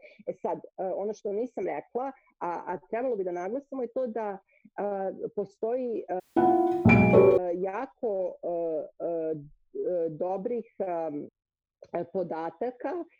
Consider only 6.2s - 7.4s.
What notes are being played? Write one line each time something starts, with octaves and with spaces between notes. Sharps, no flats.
E4 F4 F#5
B1 G#3 D7
F#4 G4 A4 B4 C#5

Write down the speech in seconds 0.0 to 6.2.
E sad, uh, ono što nisam rekla, a, a trebalo bi da naglasimo je to da uh, postoji